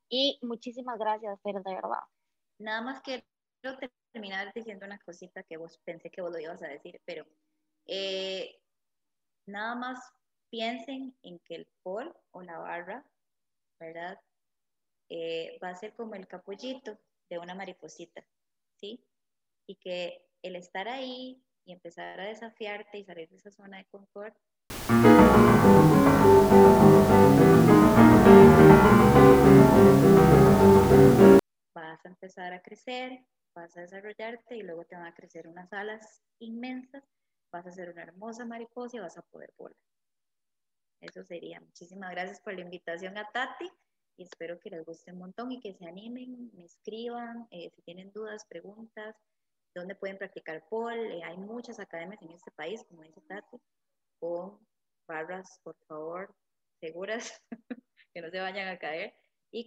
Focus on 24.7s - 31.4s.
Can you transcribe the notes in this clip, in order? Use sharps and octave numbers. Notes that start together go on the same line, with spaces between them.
A#2
A#3 D#4 G#4 B4
B1
A#2 G#3
G#1
G2 E3 G3 B3
D#3
G#3 C#4
G#1
G2 G3
G1
G2 G3 B3 G4
A#1
G#2 D#3 G3
G1
G2 G3 B3
C#3
E3 G3 B3
A#2
G#3 D#4 G#4
A#1
A#2 A#3 D#4 G#4
G1
G2 G3 A#3
D#2
D#3 G3
B1
A#2 G#3
C#2
C#3 G#3 B3 G4
C#2
C#3 G3
A#1
G#2 G3
C#3
E3 G3 B3
C#2
C#3 G3 C#4 G#4
G1
G2 G3
C#2
C#3 G3 B3
A#2
G3 C#4 E4 A#4